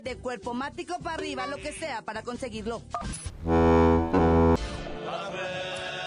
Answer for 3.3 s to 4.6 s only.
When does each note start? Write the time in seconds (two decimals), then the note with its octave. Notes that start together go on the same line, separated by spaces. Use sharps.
3.43 E2
4.13 F#2
4.18 E2